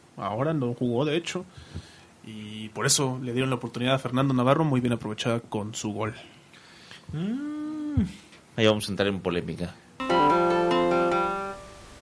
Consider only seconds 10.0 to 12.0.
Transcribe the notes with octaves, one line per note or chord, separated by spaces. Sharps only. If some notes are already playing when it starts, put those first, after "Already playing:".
Already playing: C4
F3 G3
D3
F3 G3
A4
C4
G3
G3